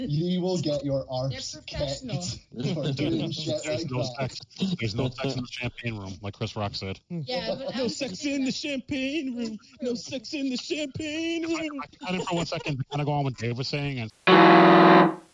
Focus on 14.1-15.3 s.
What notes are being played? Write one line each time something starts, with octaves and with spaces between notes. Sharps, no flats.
E3 F#3